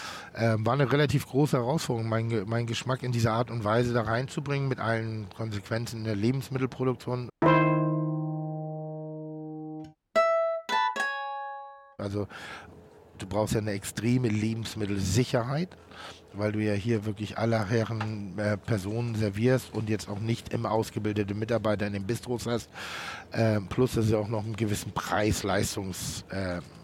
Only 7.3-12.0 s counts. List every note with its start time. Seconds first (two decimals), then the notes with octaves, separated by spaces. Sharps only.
7.42 D#3 E4 C5
10.16 E5
10.69 B4 A5
10.96 C#5 G#5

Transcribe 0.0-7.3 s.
Ähm, war eine relativ große Herausforderung, meinen meinen Geschmack in dieser Art und Weise da reinzubringen mit allen Konsequenzen in der Lebensmittelproduktion.